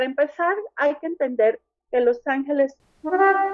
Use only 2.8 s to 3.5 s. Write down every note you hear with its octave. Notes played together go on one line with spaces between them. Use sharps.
D#4
F#4
G4